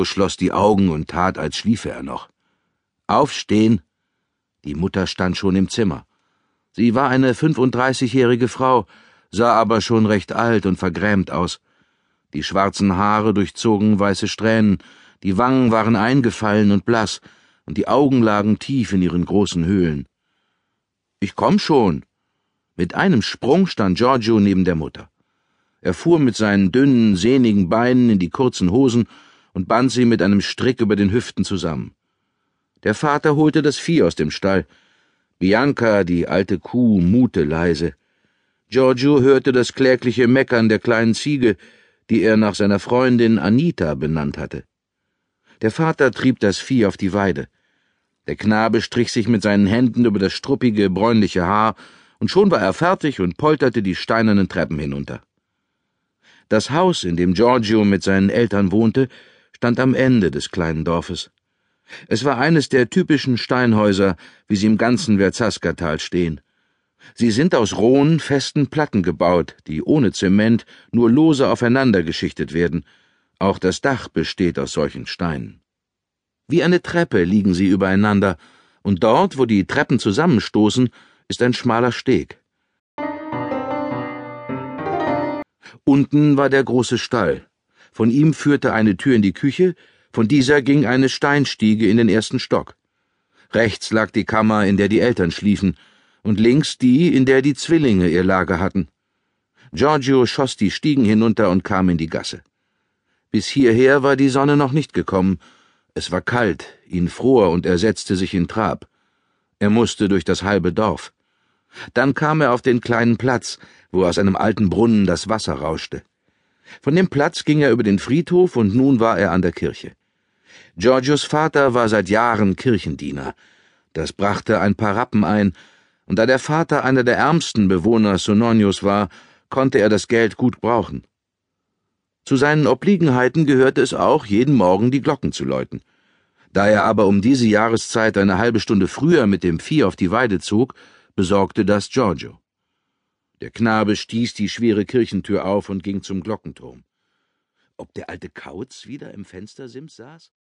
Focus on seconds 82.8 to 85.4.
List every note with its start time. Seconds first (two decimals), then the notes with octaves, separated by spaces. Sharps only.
82.98 D4
83.02 D#4
83.32 B2 D4
83.51 C4
83.71 D4
83.91 B2
84.49 C3
84.78 D#3
84.86 G4
84.93 F4
85.00 D#4
85.07 C3 D4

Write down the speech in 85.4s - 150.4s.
Unten war der große Stall. Von ihm führte eine Tür in die Küche, von dieser ging eine Steinstiege in den ersten Stock. Rechts lag die Kammer, in der die Eltern schliefen, und links die, in der die Zwillinge ihr Lager hatten. Giorgio schoss die Stiegen hinunter und kam in die Gasse. Bis hierher war die Sonne noch nicht gekommen. Es war kalt, ihn fror und er setzte sich in Trab. Er musste durch das halbe Dorf. Dann kam er auf den kleinen Platz, wo aus einem alten Brunnen das Wasser rauschte. Von dem Platz ging er über den Friedhof und nun war er an der Kirche. Georgios Vater war seit Jahren Kirchendiener. Das brachte ein paar Rappen ein, und da der Vater einer der ärmsten Bewohner Sononios war, konnte er das Geld gut brauchen. Zu seinen Obliegenheiten gehörte es auch, jeden Morgen die Glocken zu läuten. Da er aber um diese Jahreszeit eine halbe Stunde früher mit dem Vieh auf die Weide zog, besorgte das Giorgio. Der Knabe stieß die schwere Kirchentür auf und ging zum Glockenturm. ob der alte Kauz wieder im Fenstersims saß?